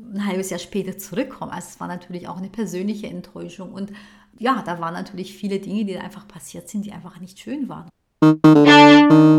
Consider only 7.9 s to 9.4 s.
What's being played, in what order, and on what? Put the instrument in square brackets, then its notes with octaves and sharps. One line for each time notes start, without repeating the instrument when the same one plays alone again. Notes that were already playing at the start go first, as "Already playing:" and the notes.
[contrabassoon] D#3
D#3
D3
[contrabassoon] D3 [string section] D4
[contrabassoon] D#3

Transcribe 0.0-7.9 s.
ein halbes Jahr später zurückkomme. Also es war natürlich auch eine persönliche Enttäuschung und ja, da waren natürlich viele Dinge, die einfach passiert sind, die einfach nicht schön waren